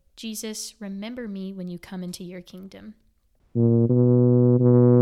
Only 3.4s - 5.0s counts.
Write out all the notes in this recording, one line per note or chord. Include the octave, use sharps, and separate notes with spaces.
A#2
B2
B2